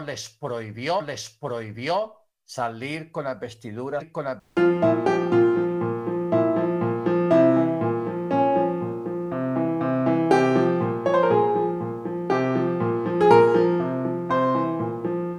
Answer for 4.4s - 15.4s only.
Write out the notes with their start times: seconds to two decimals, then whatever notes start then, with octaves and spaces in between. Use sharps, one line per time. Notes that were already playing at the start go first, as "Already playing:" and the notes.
4.57 F3 F4
4.82 A#2 E4
5.06 F3 G4
5.32 A#2 F4
5.56 F3
5.81 A#2
6.07 F3
6.32 A#2 E4
6.56 F3
6.81 A#2
7.06 F3
7.31 C3 E4
7.56 E3
7.81 A#2
8.07 F3
8.31 A#2 C#4
8.56 F3
8.81 A#2
9.06 F3
9.31 C3
9.56 E3
9.81 C3
10.06 E3
10.31 C3 G4
10.55 F3
10.80 A#2
11.06 F3 C#5
11.14 C5
11.23 A#4
11.30 A#2 G#4
11.55 F3
11.80 A#2
12.05 F3
12.30 C3 G4
12.55 F3
12.80 A#2
13.06 F3
13.21 G#4
13.30 A#2 A#4
13.54 F3
13.79 C3
14.05 F3
14.29 C3 C5
14.55 E3
14.79 A#2
15.05 F3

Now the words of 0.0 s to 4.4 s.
les prohibió, les prohibió salir con las vestiduras, con las